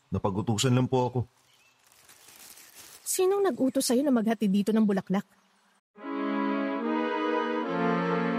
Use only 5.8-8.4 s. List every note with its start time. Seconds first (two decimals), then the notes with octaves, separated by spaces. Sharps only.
6.00 G#3 C#4 E4
6.83 A#3 D#4 G#4 B4
7.66 F3 A#3 C#4 F4 A4